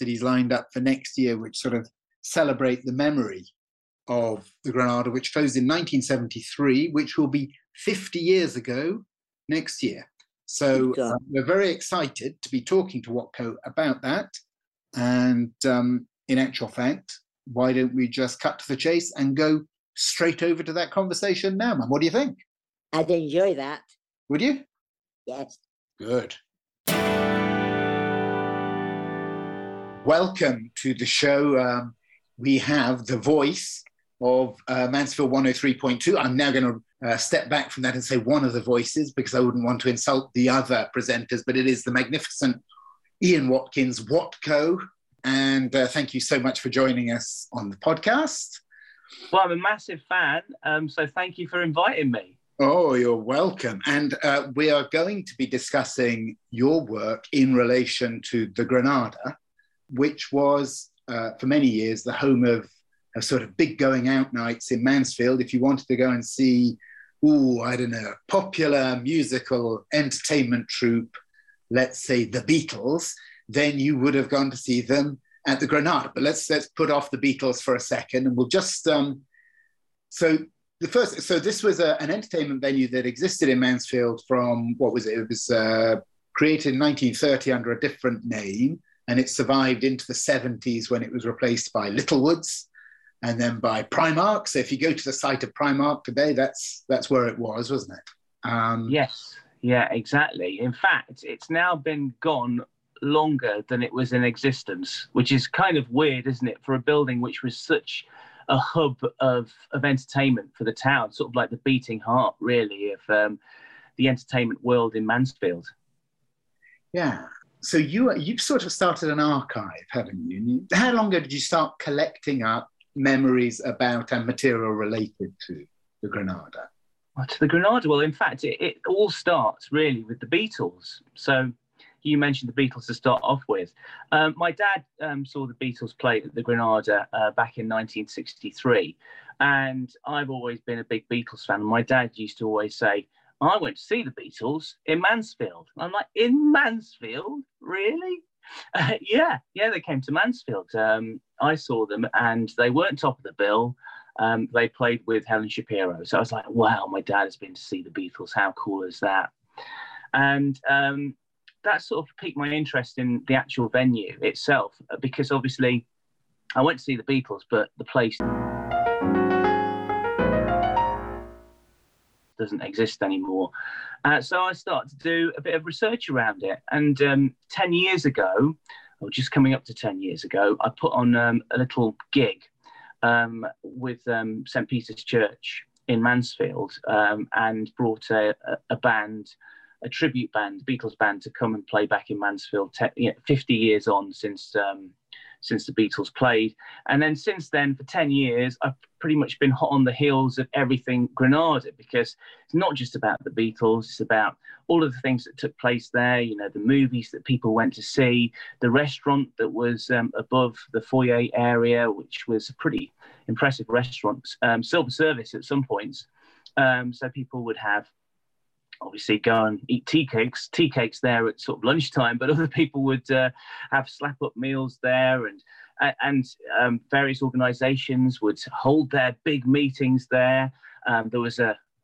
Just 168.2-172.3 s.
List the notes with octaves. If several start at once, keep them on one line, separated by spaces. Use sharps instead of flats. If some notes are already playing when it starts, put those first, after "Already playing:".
Already playing: B1 A#2 G#3 B3 D#4
F5
A#4
G#2 F#3 C#4
F#4
F#4
G#4
G#4
A#4
A#1 G#2 F3 B4
D#5
F5
F#5
A#5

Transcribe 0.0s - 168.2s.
that he's lined up for next year, which sort of celebrate the memory of the Granada, which closed in 1973, which will be 50 years ago next year. So uh, we're very excited to be talking to Watko about that. And um, in actual fact, why don't we just cut to the chase and go straight over to that conversation now, Mum? What do you think? I'd enjoy that. Would you? Yes. Good. welcome to the show. Um, we have the voice of uh, Mansfield 103.2. I'm now going to uh, step back from that and say one of the voices because I wouldn't want to insult the other presenters, but it is the magnificent Ian Watkins Watko. And uh, thank you so much for joining us on the podcast. Well, I'm a massive fan, um, so thank you for inviting me. Oh, you're welcome. And uh, we are going to be discussing your work in relation to the Granada, which was uh, for many years the home of, of sort of big going out nights in Mansfield. If you wanted to go and see, oh, I don't know, a popular musical entertainment troupe, let's say the Beatles, then you would have gone to see them at the Granada. But let's let's put off the Beatles for a second, and we'll just um, so the first so this was a, an entertainment venue that existed in Mansfield from what was it? It was uh, created in 1930 under a different name, and it survived into the 70s when it was replaced by Littlewoods and then by Primark. So if you go to the site of Primark today, that's that's where it was, wasn't it? Um, yes, yeah, exactly. In fact, it's now been gone longer than it was in existence, which is kind of weird, isn't it, for a building which was such a hub of, of entertainment for the town, sort of like the beating heart, really, of um, the entertainment world in Mansfield. Yeah. So you you've sort of started an archive, haven't you? How long ago did you start collecting up memories about and material related to the Granada? Well, to the Granada, well, in fact, it, it all starts really with the Beatles. So you mentioned the Beatles to start off with. Um, my dad um, saw the Beatles play at the Granada uh, back in 1963, and I've always been a big Beatles fan. My dad used to always say, I went to see the Beatles in Mansfield. I'm like, in Mansfield? Really? Uh, yeah, yeah, they came to Mansfield. Um, I saw them and they weren't top of the bill. Um, they played with Helen Shapiro. So I was like, wow, my dad has been to see the Beatles. How cool is that? And um, that sort of piqued my interest in the actual venue itself uh, because obviously I went to see the Beatles, but the place